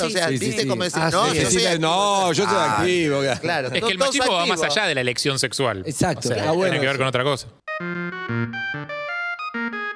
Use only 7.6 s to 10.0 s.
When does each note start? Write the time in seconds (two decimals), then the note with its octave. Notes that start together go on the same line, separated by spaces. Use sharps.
7.68 D#5
7.80 F3
7.95 F3
8.12 F#4
8.29 A#2
8.53 G5
8.74 D3
8.89 D5
9.08 F5
9.39 D#6
9.54 A#3
9.73 G#4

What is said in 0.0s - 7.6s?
Sí, o sea, sí, viste sí. cómo decir, Ah, no, sí, yo sí, soy no, yo soy Ah, activo. Claro. Es que el machismo va más allá de la elección sexual. Exacto, O sea, está bueno tiene que ver con otra cosa.